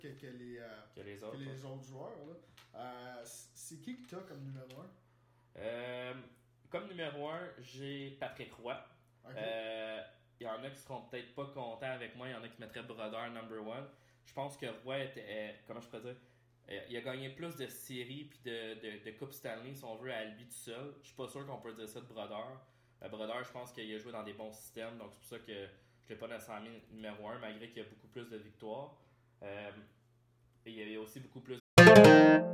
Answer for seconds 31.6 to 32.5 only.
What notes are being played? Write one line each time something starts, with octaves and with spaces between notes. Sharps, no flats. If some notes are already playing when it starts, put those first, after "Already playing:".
F3
A3
G#3
D#3